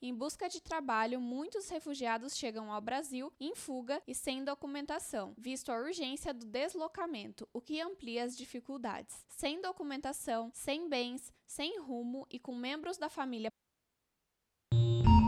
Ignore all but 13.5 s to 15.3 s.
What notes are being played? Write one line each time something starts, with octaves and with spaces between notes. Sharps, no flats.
A#2
E2 D3 A3 A#5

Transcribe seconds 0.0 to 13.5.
Em busca de trabalho, muitos refugiados chegam ao Brasil em fuga e sem documentação, visto a urgência do deslocamento, o que amplia as dificuldades. Sem documentação, sem bens, sem rumo e com membros da família